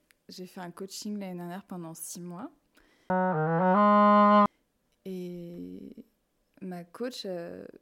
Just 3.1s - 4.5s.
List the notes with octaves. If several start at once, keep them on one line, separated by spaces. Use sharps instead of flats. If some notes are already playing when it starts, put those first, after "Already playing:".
Already playing: F#3
D#3
E3
F#3
G#3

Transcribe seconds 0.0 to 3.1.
J'ai fait un coaching l'année dernière pendant six mois.